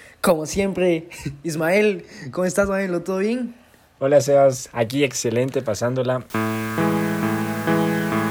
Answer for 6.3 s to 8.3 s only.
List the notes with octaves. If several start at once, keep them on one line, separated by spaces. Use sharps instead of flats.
A2
E3 G#3
A2
E3 G#3
A2